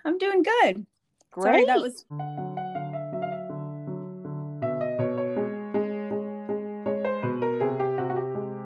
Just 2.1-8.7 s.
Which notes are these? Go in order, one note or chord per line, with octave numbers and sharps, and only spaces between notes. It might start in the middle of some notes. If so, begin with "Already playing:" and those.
Already playing: D3
F#5
F#3 F#5
F#5
D3 F5
E5
F#3 E5
F5
E5
D3
F#3
D3
B2 E5
D#5
B2 C#5
C#5
G#3
G#3
G#3
G#3
G#3 C#5
C5
B2 B4
A#4
C3 G#4
G4
C3 F#4
F#4
G4
G#3